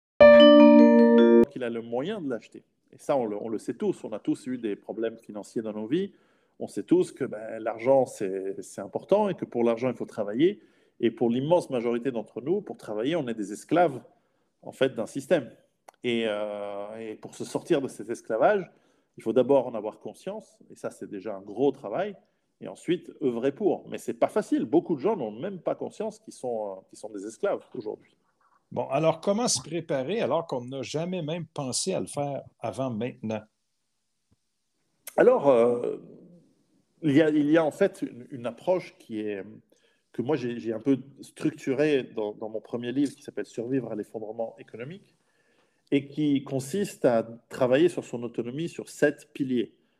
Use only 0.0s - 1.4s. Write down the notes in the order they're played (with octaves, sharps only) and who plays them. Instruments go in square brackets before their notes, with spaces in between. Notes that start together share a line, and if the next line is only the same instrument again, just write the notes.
[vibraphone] A#3 [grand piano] D5
[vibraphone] D4
A#3
A#4
A#4
F4